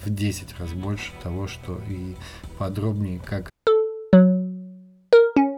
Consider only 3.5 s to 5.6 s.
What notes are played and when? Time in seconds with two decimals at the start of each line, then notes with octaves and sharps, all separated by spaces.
3.67 A4
4.13 F#3
5.13 A#4
5.37 C#4